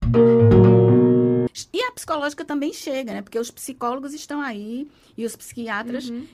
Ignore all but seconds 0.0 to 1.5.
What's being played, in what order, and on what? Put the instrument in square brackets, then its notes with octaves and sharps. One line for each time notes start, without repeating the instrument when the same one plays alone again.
[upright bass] A#2
[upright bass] B2 [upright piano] A#3
[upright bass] A2
[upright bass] A2 [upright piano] F#3
[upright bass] A#2
[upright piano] B2